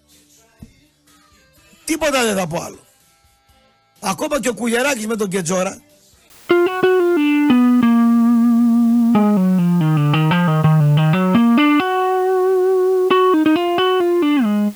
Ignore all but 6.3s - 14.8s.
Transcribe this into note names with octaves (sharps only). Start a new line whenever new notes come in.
F4
F#4
F#4
F4
D4
B3
A#3
G#3
F#3
F3
D#3
D3
D#3
F3
D#3
D#3
D3
D#3
F#3
A#3
D4
F#4
F#4
D#4
D#4
F4
F#4
F4
D4
G#3